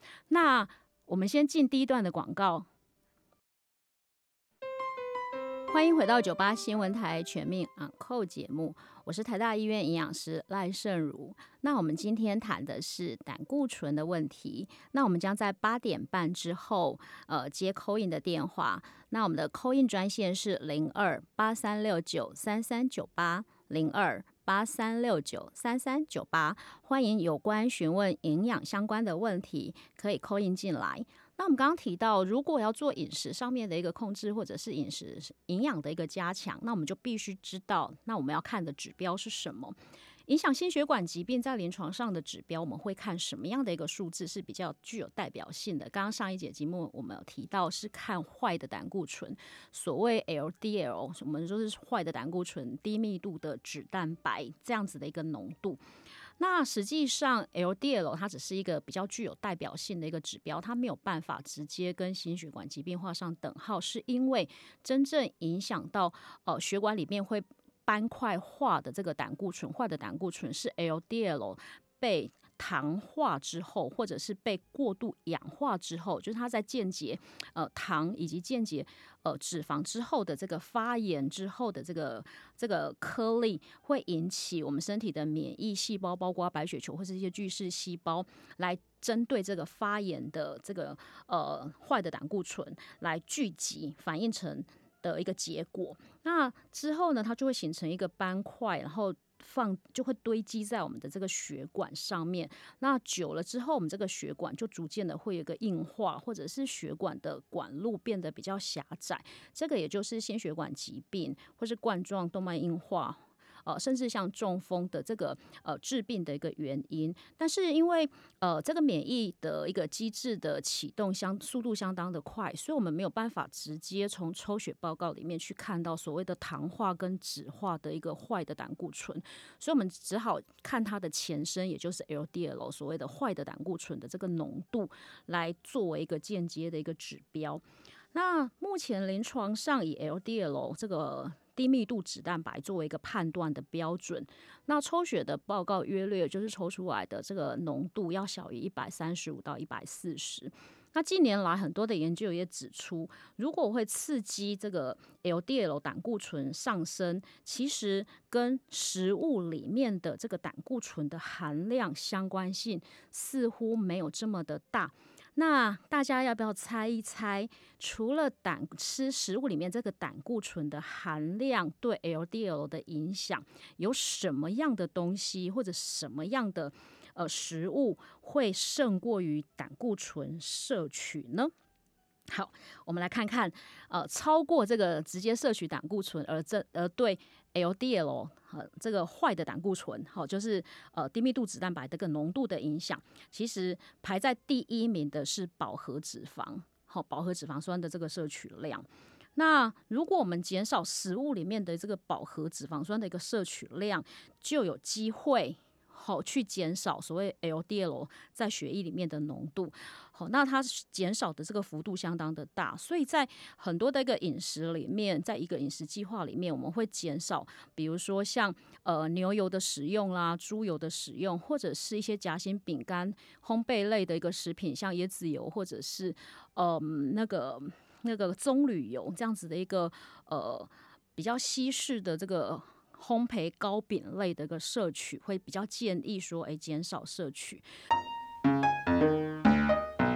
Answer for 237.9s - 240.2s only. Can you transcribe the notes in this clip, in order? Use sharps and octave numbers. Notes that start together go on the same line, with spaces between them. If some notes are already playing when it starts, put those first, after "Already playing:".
A#5
C#3
G#5
F2
D#3
D2
D#5
B1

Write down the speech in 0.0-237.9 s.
那我们先进第一段的广告。欢迎回到九八新闻台全民昂扣节目，我是台大医院营养师赖胜如。那我们今天谈的是胆固醇的问题。那我们将在八点半之后，呃，接扣印的电话。那我们的扣印专线是零二八三六九三三九八零二八三六九三三九八。欢迎有关询问营养相关的问题，可以扣印进来。那我们刚刚提到，如果要做饮食上面的一个控制，或者是饮食营养的一个加强，那我们就必须知道，那我们要看的指标是什么？影响心血管疾病在临床上的指标，我们会看什么样的一个数字是比较具有代表性的？刚刚上一节节目我们有提到是看坏的胆固醇，所谓 LDL，我们说是坏的胆固醇，低密度的脂蛋白这样子的一个浓度。那实际上，LDL 它只是一个比较具有代表性的一个指标，它没有办法直接跟心血管疾病画上等号，是因为 真正影响到呃血管里面会 斑块化的这个胆固醇，坏的胆固醇是 LDL 被。糖化之后，或者是被过度氧化之后，就是它在间接呃糖以及间接呃脂肪之后的这个发炎之后的这个这个颗粒，会引起我们身体的免疫细胞，包括白血球或是一些巨噬细胞，来针对这个发炎的这个呃坏的胆固醇来聚集，反应成的一个结果。那之后呢，它就会形成一个斑块，然后。放就会堆积在我们的这个血管上面，那久了之后，我们这个血管就逐渐的会有个硬化，或者是血管的管路变得比较狭窄，这个也就是心血管疾病或是冠状动脉硬化。呃，甚至像中风的这个呃治病的一个原因，但是因为呃这个免疫的一个机制的启动相速度相当的快，所以我们没有办法直接从抽血报告里面去看到所谓的糖化跟脂化的一个坏的胆固醇，所以我们只好看它的前身，也就是 LDL 所谓的坏的胆固醇的这个浓度，来作为一个间接的一个指标。那目前临床上以 LDL 这个。低密度脂蛋白作为一个判断的标准，那抽血的报告约略就是抽出来的这个浓度要小于一百三十五到一百四十。那近年来很多的研究也指出，如果会刺激这个 LDL 胆固醇上升，其实跟食物里面的这个胆固醇的含量相关性 似乎没有这么的大。那大家要不要猜一猜？除了胆吃食物里面这个胆固醇的含量对 LDL 的影响，有什么样的东西或者什么样的呃食物会胜过于胆固醇摄取呢？好，我们来看看，呃，超过这个直接摄取胆固醇而这而对 LDL 呃这个坏的胆固醇，好，就是 呃低密度脂蛋白这个浓度的影响，其实排在第一名的是饱和脂肪，好，饱和脂肪酸的这个摄取量。那如果我们减少食物里面的这个饱和脂肪酸的一个摄取量，就有机会。好，去减少所谓 LDL 在血液里面的浓度。好，那它减少的这个幅度相当的大，所以在很多的一个饮食里面，在一个饮食计划里面，我们会减少，比如说像呃牛油的使用啦、猪油的使用，或者是一些夹心饼干、烘焙类的一个食品，像椰子油或者是呃那个。那个棕榈油这样子的一个呃比较稀释的这个烘焙糕饼类的一个摄取，会比较建议说，哎，减少摄取。